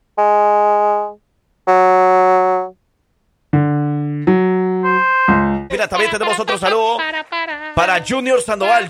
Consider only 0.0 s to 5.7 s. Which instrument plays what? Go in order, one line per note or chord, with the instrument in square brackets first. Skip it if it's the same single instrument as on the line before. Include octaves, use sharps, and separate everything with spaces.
[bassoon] G#3
F#3
[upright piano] D3
F#3
[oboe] C5
[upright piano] C#2